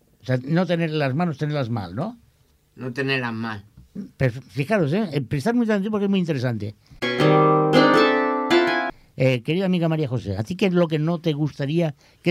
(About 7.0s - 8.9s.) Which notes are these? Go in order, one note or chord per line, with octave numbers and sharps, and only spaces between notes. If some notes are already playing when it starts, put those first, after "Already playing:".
B2 C#4 G#5 C#6
D#3 G3 C4
G#3 C4 D4 D#4
A4 E5 A5
E4 F4 F#5 A5
G#5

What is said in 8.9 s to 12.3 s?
Eh, querida amiga María José, ¿a ti qué es lo que no te gustaría, qué